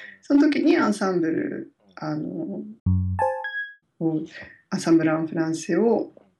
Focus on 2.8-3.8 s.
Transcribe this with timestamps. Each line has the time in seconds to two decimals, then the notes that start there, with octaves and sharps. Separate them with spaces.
2.86 F#2
3.19 C5 G#5 A5
3.44 G#6